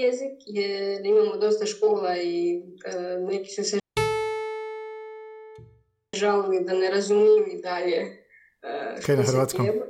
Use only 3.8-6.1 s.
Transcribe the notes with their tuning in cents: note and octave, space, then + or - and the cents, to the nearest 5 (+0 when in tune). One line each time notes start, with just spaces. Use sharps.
A4 -15